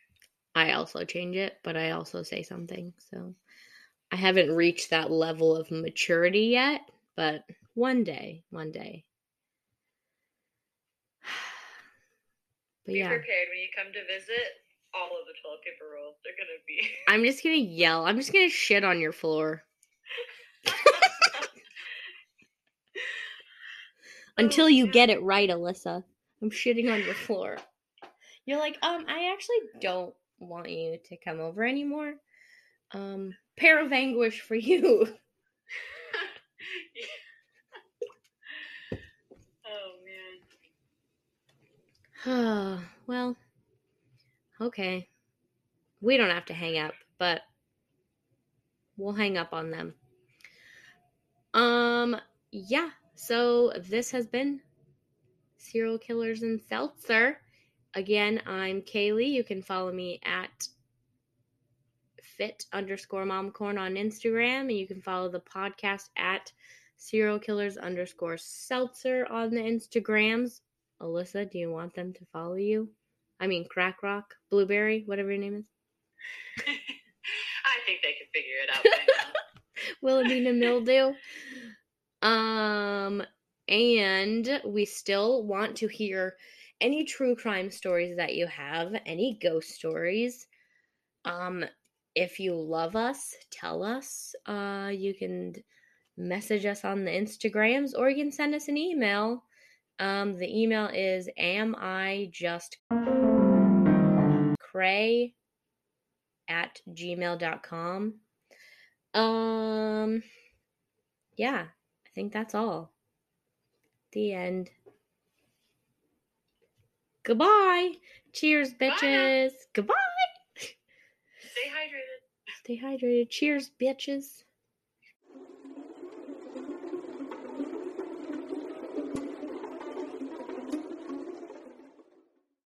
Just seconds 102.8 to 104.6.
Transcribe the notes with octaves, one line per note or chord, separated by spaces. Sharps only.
A#3
C4
A3
G3
F3
D#3
D3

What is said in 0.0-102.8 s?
I also change it, but I also say something. So I haven't reached that level of maturity yet, but one day, one day. But Be yeah, prepared when you come to visit. All of the toilet paper rolls are gonna be. I'm just gonna yell. I'm just gonna shit on your floor until you get it right, Alyssa. I'm shitting on your floor. You're like, um, I actually don't want you to come over anymore. Um, pair of anguish for you. oh man. well, okay. We don't have to hang up, but we'll hang up on them. Um, yeah. So this has been Serial Killers and Seltzer. Again, I'm Kalee. You can follow me at fit underscore momcorn on Instagram, and you can follow the podcast at serial killers underscore seltzer on the Instagrams. Alyssa, do you want them to follow you? I mean, Crack Rock, Blueberry, whatever your name is. I think they can figure it out. Wilhelmina Mildew. Um, and we still want to hear any true crime stories that you have, any ghost stories. Um, if you love us, tell us. Uh, you can message us on the Instagrams or you can send us an email. Um, the email is am I just